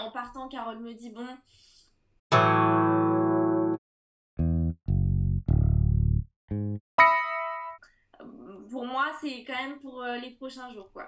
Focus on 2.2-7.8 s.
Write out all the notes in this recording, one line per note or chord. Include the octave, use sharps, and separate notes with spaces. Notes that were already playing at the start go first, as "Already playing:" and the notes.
A2 E3 F#3
E2
F#1
D1
G#2
E5 B5 D#6 E6 A#6 C#7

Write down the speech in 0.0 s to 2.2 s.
En partant, Carole me dit bon,